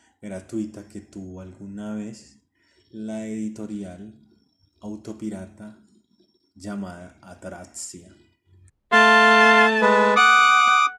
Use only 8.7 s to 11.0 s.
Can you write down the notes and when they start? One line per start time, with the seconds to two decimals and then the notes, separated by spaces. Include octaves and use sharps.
8.92 A3 F5 A5 C6
9.82 G#3 B4
10.16 F#5 D6 D#6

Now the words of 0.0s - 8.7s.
gratuita que tuvo alguna vez la editorial Autopirata llamada Ataraxia.